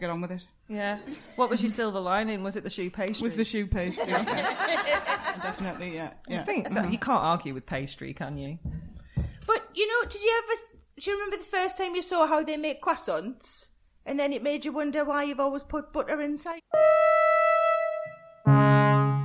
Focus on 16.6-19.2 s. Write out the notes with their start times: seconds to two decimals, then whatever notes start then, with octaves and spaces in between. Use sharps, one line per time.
16.74 D#5 E5
18.47 C#3 G#3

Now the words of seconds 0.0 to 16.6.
get on with it. Yeah. What was your silver lining? Was it the choux pastry? Was the choux pastry? Definitely, yeah. yeah. I think that mm-hmm. you can't argue with pastry, can you? But you know, did you ever? Do you remember the first time you saw how they make croissants? And then it made you wonder why you've always put butter inside.